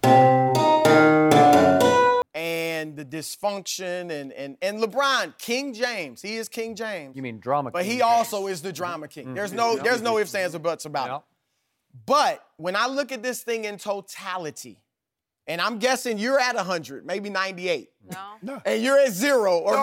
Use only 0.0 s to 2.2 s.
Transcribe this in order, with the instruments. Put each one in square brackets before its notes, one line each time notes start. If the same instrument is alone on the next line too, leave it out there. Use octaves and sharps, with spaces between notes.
[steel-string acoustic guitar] C3
D#4
D#3
D3
F#2
B4